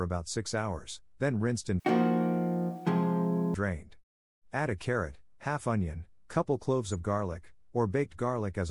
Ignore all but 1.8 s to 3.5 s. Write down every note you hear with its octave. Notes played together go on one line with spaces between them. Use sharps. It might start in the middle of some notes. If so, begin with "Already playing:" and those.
F3 A#3 D#4 F#4
C3 F3 G#3